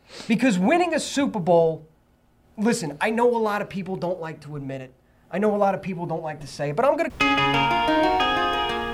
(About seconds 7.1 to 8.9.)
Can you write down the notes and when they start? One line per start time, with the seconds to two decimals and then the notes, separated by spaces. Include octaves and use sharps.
7.21 C#4 G#4
7.37 C#3 G#4
7.54 A#3 A#4
7.71 F4
7.88 D#4
8.03 F#4
8.20 C4 G#4
8.36 F4
8.53 A#4
8.69 A#3